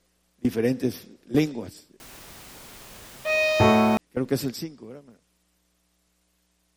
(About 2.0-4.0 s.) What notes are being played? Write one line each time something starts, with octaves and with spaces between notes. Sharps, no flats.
D#5
A2 F#4 A4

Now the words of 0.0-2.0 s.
diferentes lenguas.